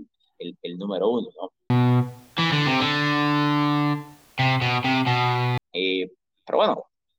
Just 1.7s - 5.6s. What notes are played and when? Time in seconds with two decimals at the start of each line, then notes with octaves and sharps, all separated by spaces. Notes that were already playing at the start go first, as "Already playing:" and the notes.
Already playing: B2
2.39 E3
2.53 D3
2.67 C3
2.81 D3
4.39 C3
4.61 B2
4.84 C3
5.06 B2